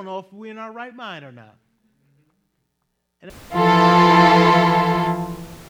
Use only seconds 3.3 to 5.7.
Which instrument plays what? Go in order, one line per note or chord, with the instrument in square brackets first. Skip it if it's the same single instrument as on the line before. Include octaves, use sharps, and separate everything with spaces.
[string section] E3 F3 E4 F4 A4